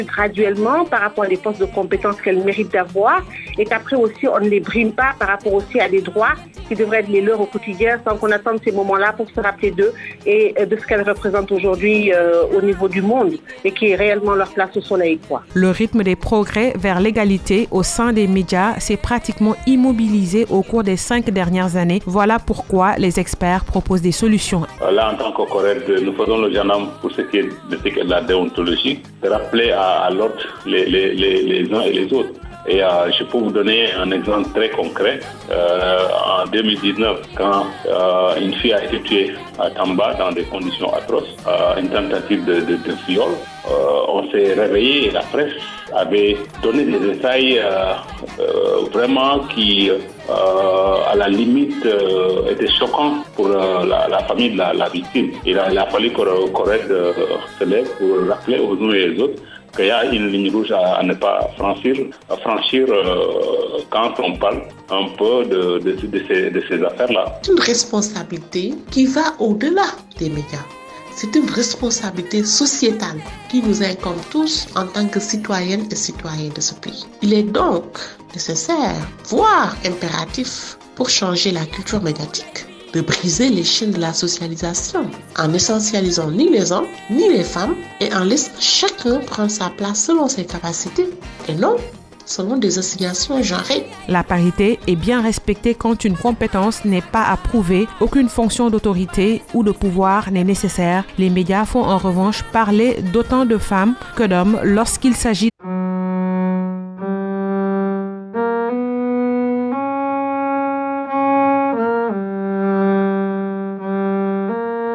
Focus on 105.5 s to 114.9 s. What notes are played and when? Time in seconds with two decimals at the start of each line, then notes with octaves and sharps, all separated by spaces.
105.62 F#3
106.99 G3
108.35 A#3
108.69 B3
109.72 C#4
111.08 C#4
111.76 A#3
112.10 G3
113.80 G3
114.49 A#3